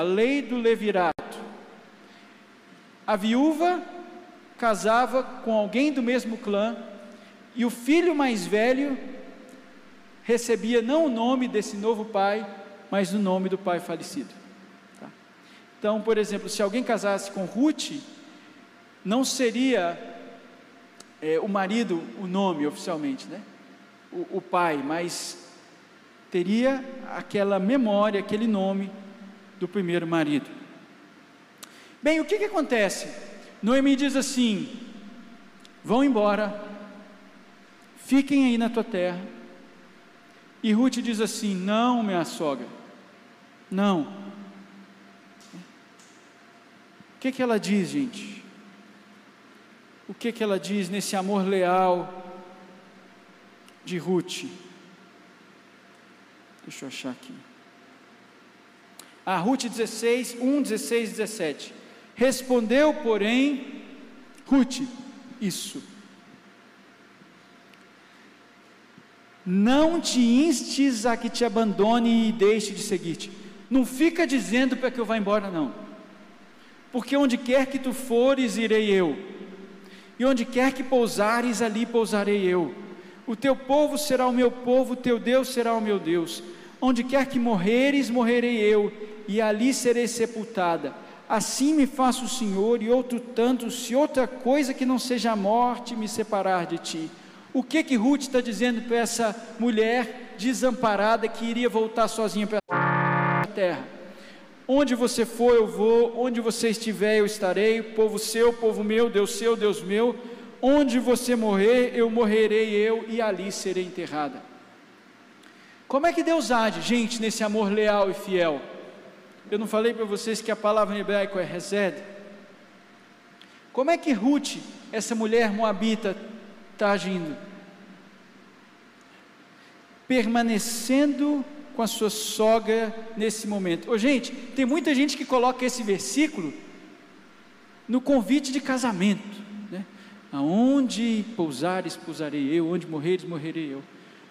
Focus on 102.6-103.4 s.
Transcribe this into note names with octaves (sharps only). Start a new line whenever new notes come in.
C#3 F3 A#3 D4 F4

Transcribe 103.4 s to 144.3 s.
a terra? Onde você for, eu vou, onde você estiver, eu estarei, povo seu, povo meu, Deus seu, Deus meu. Onde você morrer, eu morrerei eu, e ali serei enterrada. Como é que Deus age, gente, nesse amor leal e fiel? Eu não falei para vocês que a palavra em hebraico é resed? Como é que Ruth, essa mulher moabita, está agindo? Permanecendo com a sua sogra nesse momento. Ô, gente, tem muita gente que coloca esse versículo no convite de casamento. Aonde pousares, pousarei eu, onde morreres, morrerei eu.